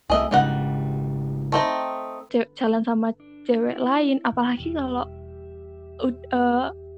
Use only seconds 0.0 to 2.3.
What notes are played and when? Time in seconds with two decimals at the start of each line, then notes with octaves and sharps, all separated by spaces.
0.10 C2 A3 G#4 D#5 E5
0.31 G#1 C#3 G3 G#3 D#4 F#5
1.52 A3 C4 D#4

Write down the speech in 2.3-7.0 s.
jalan sama cewek lain. Apalagi kalau uh,